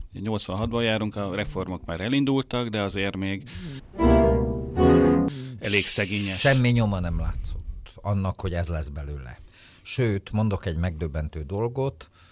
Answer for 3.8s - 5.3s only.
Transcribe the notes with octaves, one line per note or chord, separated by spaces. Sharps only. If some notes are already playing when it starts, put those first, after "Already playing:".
C#2 B2 G3 A#3 E4
E2 C#3 F3 G#3 B3 F#4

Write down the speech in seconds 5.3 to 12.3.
elég szegényes. Semmi nyoma nem látszott annak, hogy ez lesz belőle. Sőt, mondok egy megdöbbentő dolgot,